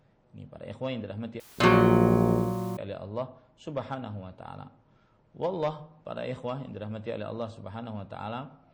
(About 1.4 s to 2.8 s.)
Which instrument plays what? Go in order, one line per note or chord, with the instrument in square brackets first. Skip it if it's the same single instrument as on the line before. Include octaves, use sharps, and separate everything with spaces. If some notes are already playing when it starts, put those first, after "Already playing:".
[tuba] A#1 [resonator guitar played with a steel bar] A#2 F#3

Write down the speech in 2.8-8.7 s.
oleh Allah Subhanahu wa taala. Wallah para ikhwah yang dirahmati oleh Allah Subhanahu wa taala